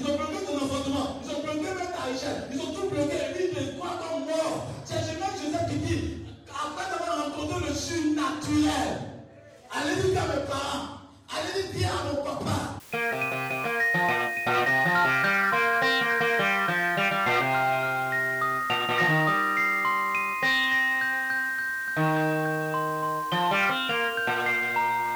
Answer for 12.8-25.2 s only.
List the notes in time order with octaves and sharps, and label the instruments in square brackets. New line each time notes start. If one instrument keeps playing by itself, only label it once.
[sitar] A#3 [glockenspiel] D#7
[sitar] C3
[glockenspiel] D#7
[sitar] C3
[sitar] C3 [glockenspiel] D#7
[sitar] A#3
[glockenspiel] A#6
[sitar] F3
[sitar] A#2 [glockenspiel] D#7
[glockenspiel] D#7
[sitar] A#2
[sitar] C3 [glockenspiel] A#6
[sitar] F3
[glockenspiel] F6
[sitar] C3
[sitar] G3 [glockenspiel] G6
[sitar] A#3 [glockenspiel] C6
[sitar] C4 [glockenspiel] A#6
[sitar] A#3
[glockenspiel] G6
[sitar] A#3
[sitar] G3 [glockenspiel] G7
[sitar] F3 [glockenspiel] G6
[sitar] G3 [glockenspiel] F7
[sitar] G3
[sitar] A#2 [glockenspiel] C7
[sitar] C3
[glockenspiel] F6
F6
A#6
D#6
[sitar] A#2 [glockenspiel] F7
[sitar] A#2
[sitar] F3 [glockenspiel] A#6
[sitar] D#3
[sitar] G3 [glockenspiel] D#6
[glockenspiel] C7
C6
D#7
[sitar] C4 [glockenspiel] A#6
[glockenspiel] A#6
G6
G6
G6
G6
[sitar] D#3
[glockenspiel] G6
G6
C6
C6
[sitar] F3 [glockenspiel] G7
[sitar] G3
[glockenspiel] F6
[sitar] C4
[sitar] A#3 [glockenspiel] F7
[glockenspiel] G6
[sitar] A#2
[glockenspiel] C7
A#5